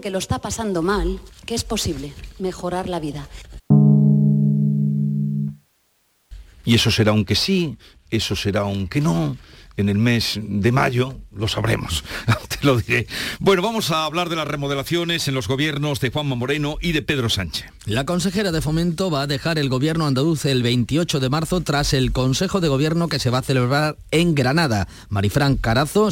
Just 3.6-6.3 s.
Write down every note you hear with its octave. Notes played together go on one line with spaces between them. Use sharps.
D3 G#3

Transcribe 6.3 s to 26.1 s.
Y eso será un que sí, eso será un que no en el mes de mayo lo sabremos, te lo diré. Bueno, vamos a hablar de las remodelaciones en los gobiernos de Juanma Moreno y de Pedro Sánchez. La consejera de Fomento va a dejar el gobierno andaluz el 28 de marzo tras el Consejo de Gobierno que se va a celebrar en Granada. Marifran Carazo